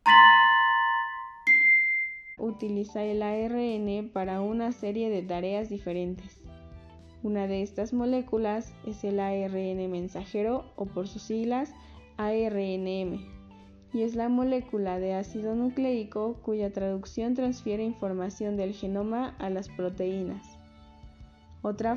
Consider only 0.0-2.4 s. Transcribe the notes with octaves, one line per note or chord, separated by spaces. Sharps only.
A#5 C6 A6 B6 F#7
C7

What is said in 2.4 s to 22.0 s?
utiliza el ARN para una serie de tareas diferentes. Una de estas moléculas es el ARN mensajero o por sus siglas ARNM y es la molécula de ácido nucleico cuya traducción transfiere información del genoma a las proteínas. Otra